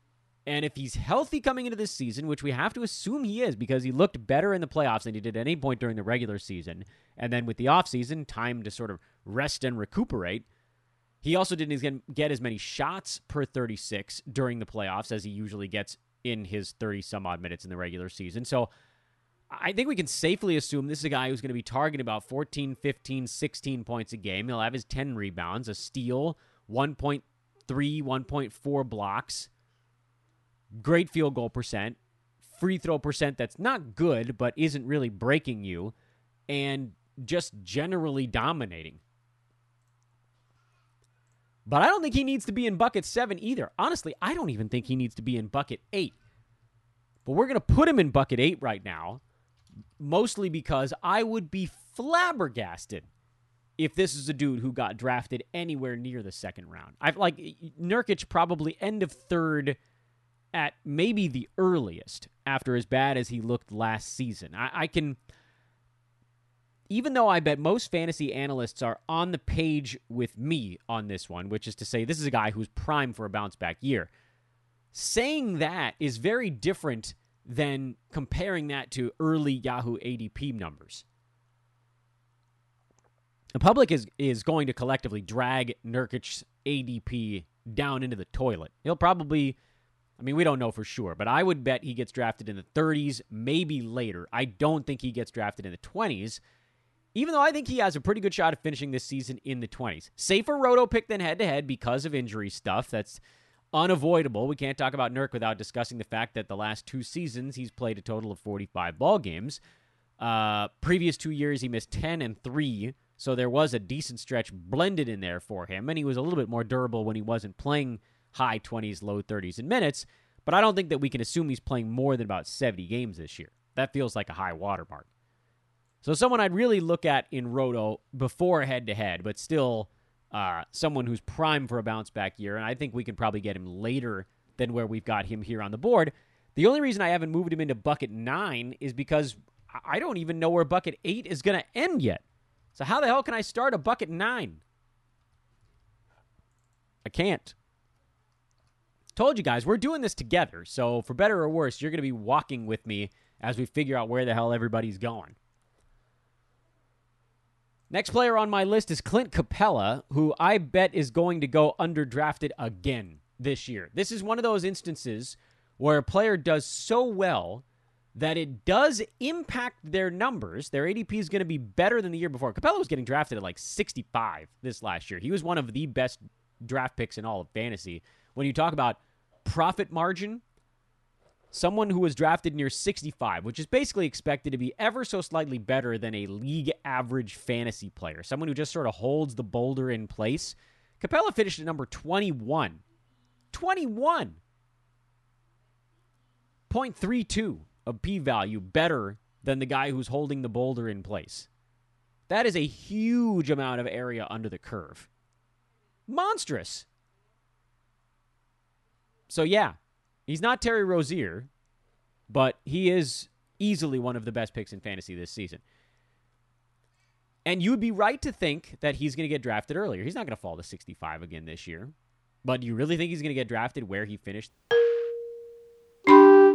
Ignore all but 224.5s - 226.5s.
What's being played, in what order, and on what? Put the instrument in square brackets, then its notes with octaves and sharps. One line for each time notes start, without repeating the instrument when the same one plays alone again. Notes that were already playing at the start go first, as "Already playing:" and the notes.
[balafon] A#4
[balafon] D4 B5 C6 [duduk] G4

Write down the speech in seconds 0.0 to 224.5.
And if he's healthy coming into this season, which we have to assume he is because he looked better in the playoffs than he did at any point during the regular season, and then with the offseason, time to sort of rest and recuperate, he also didn't get as many shots per 36 during the playoffs as he usually gets in his 30 some odd minutes in the regular season. So I think we can safely assume this is a guy who's going to be targeting about 14, 15, 16 points a game. He'll have his 10 rebounds, a steal, 1.3, 1.4 blocks, great field goal percent, free throw percent that's not good, but isn't really breaking you, and just generally dominating. But I don't think he needs to be in bucket seven either. Honestly, I don't even think he needs to be in bucket eight. But we're going to put him in bucket eight right now mostly because I would be flabbergasted if this is a dude who got drafted anywhere near the second round. I've like Nurkic probably end of third at maybe the earliest after as bad as he looked last season. I, I can even though I bet most fantasy analysts are on the page with me on this one, which is to say this is a guy who's primed for a bounce back year. Saying that is very different than comparing that to early Yahoo ADP numbers. The public is, is going to collectively drag Nurkic's ADP down into the toilet. He'll probably, I mean, we don't know for sure, but I would bet he gets drafted in the 30s, maybe later. I don't think he gets drafted in the 20s, even though I think he has a pretty good shot of finishing this season in the 20s. Safer roto pick than head to head because of injury stuff. That's unavoidable. We can't talk about Nurk without discussing the fact that the last two seasons he's played a total of 45 ball games. Uh, previous two years he missed 10 and 3, so there was a decent stretch blended in there for him, and he was a little bit more durable when he wasn't playing high 20s, low 30s in minutes. But I don't think that we can assume he's playing more than about 70 games this year. That feels like a high watermark. So someone I'd really look at in Roto before head to head, but still uh, someone who's prime for a bounce back year, and I think we can probably get him later than where we've got him here on the board. The only reason I haven't moved him into bucket nine is because I don't even know where bucket eight is going to end yet. So how the hell can I start a bucket nine? I can't. Told you guys, we're doing this together. So for better or worse, you're going to be walking with me as we figure out where the hell everybody's going. Next player on my list is Clint Capela, who I bet is going to go underdrafted again this year. This is one of those instances where a player does so well that it does impact their numbers. Their ADP is going to be better than the year before. Capela was getting drafted at like 65 this last year. He was one of the best draft picks in all of fantasy. When you talk about profit margin, someone who was drafted near 65, which is basically expected to be ever so slightly better than a league average fantasy player, someone who just sort of holds the boulder in place. Capela finished at number 21. 21! 0.32 of p value better than the guy who's holding the boulder in place. That is a huge amount of area under the curve. Monstrous. So, yeah, He's not Terry Rozier, but he is easily one of the best picks in fantasy this season. And you'd be right to think that he's going to get drafted earlier. He's not going to fall to 65 again this year. But do you really think he's going to get drafted where he finished